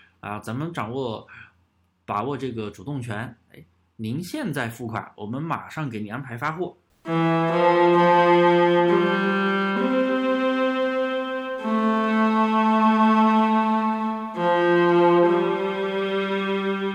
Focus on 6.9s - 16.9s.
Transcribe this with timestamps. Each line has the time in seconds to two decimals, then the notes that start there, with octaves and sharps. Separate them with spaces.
7.06 E3
7.51 F3
7.96 F3
8.88 G3
9.80 C4
11.61 A3
14.36 F3
15.26 G3